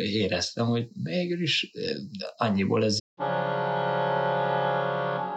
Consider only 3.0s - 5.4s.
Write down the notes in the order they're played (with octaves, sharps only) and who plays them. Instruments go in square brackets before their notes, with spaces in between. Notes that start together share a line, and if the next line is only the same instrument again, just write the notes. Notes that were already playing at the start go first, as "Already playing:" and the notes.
[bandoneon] C#3 F3 F#3 C#4 D4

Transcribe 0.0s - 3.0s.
éreztem, hogy mégis annyiból ez